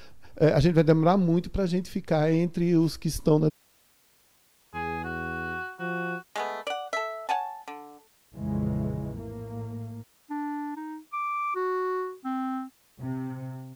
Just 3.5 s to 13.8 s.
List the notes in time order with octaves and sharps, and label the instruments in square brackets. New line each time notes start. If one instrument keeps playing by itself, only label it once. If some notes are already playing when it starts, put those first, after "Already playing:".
[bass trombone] E2 [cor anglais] G#4
[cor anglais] F#4
[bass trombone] F3 [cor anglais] F#4
[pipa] G#3 A3 B3
D5 F#5
A4 E5
C#5 F#5 G#5 A5
D3
[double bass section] A#1 F2 C#3 E3 G#3
A2 A#3
[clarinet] D4
D#4
D6
F#4
C4
[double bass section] C3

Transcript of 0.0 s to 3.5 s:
É, a gente vai demorar muito para a gente ficar entre os que estão na